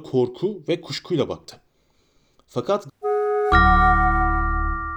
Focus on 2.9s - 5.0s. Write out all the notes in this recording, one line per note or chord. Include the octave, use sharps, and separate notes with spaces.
G#4 F#5
D1 E4 D6 F6 A#6